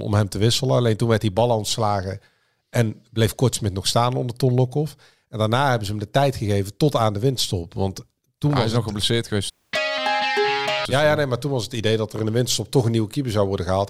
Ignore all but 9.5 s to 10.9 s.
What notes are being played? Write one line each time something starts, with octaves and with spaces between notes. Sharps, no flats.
C#4 D#5
C4
G#5
C4
G#4
C#3
C#3 D#5